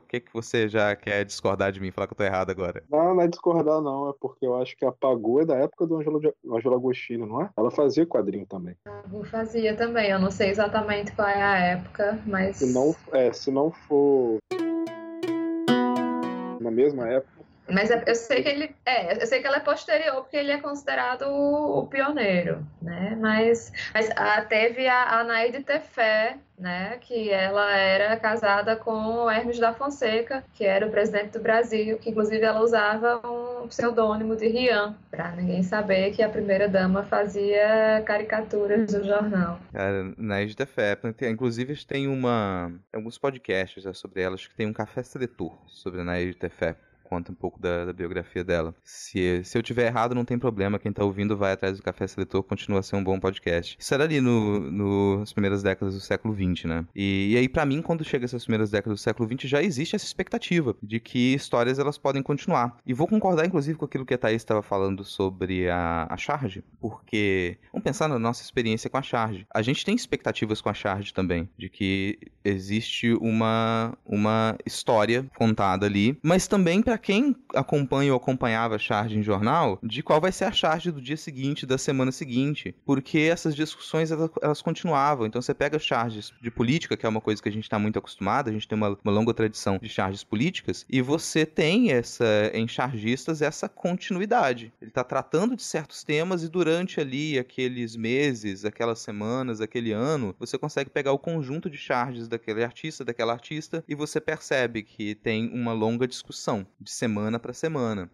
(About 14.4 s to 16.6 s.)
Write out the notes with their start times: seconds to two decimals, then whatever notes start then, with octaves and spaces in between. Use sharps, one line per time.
14.51 F#4
14.59 E4
14.87 E4
15.23 F#4
15.28 E4
15.68 B3 F#4
15.96 E4
16.23 F#3